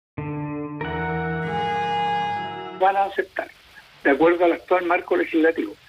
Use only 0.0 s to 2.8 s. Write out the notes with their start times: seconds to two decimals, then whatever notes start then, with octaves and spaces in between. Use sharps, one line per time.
0.18 D3
0.81 E2 E3 A#4 F#5 A#5
1.44 G#2 D3 F3 G#4
2.36 F#3 E4